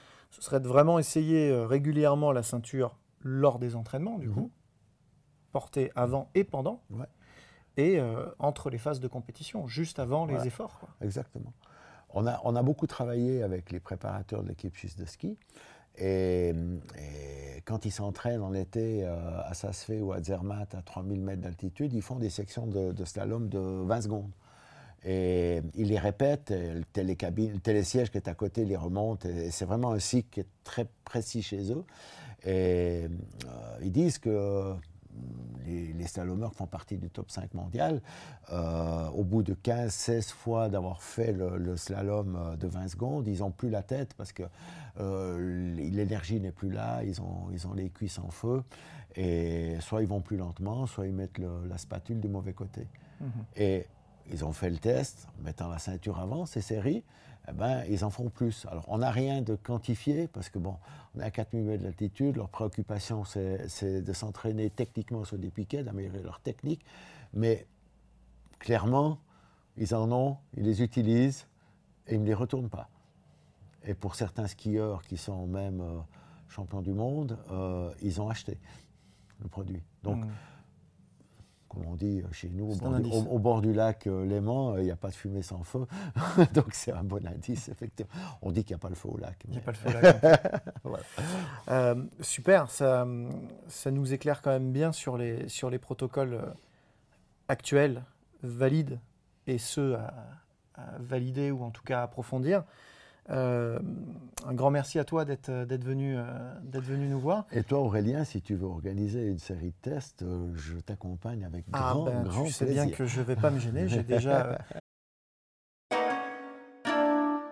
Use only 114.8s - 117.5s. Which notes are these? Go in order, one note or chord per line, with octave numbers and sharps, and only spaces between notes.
A3 A#3 D#4 B4 D#5 F#5
C#4
A#3 D4 E4